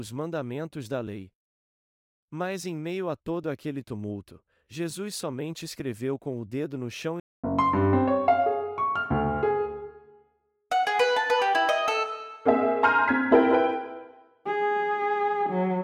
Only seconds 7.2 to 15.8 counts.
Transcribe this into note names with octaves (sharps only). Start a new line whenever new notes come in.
F#1
C6
G2
C4
C#5
F5
G#4
C#6
F6
D2
G#4
F#5
G#4
B4
A5
B4
G4
E4
D#5
A4
A#3 C4 G#4 D#5 E5
G#5 A#5 C6 F6 G6 D#7
C4 G#6 B6
C4 E4 A#4 G5
E4 B4 G5
G#4
F#3